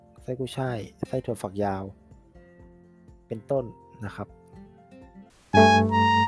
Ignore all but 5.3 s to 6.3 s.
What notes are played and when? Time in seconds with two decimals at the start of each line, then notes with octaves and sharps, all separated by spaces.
5.54 G2 A3 G#5
5.92 A#5